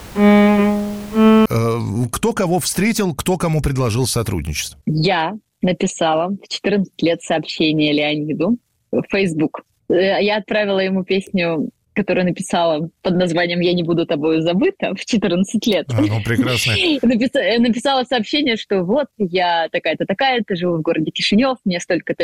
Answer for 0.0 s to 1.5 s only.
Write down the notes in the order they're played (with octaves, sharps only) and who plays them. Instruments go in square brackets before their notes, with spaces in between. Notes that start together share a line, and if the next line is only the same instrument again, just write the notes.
[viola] G#3
A3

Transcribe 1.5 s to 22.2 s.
Э, Кто кого встретил, кто кому предложил сотрудничество? Я написала в 14 лет сообщение Леониду в Facebook. Э, Я отправила ему песню, которую написала под названием «Я не буду тобою забыта» в 14 лет. А, ну, прекрасно. Написа- э, написала сообщение, что вот я такая-то такая-то, живу в городе Кишинев, мне столько-то